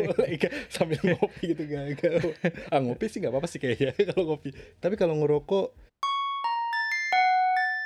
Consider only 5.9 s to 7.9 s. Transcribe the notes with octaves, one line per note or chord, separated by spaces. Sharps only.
C#6
A#5
A6
C7
F#5
A6